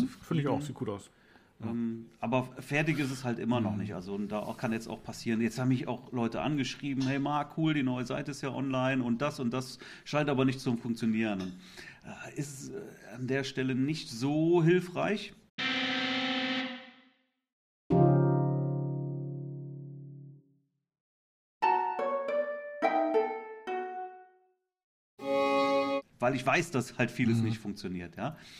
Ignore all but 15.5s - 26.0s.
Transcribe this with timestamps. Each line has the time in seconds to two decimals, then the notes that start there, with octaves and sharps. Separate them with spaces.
15.59 B3 C4
17.90 C#3 F3 C#4 D#4 F4 G4
21.62 F#4 A5 A#5
21.99 C#5
22.28 D5
22.82 D#4 E5 G5
23.14 A4
23.67 F#4
25.22 C#4 G#4 C#5